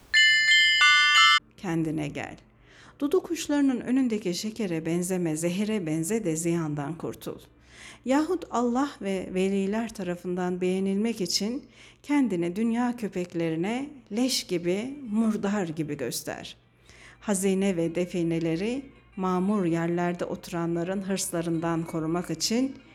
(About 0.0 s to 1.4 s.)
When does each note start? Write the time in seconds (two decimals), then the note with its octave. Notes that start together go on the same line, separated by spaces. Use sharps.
0.14 A6 C7 F#7
0.48 A6 C7 G7
0.81 D6 F#6 C7
1.15 E6 A6 C7 F#7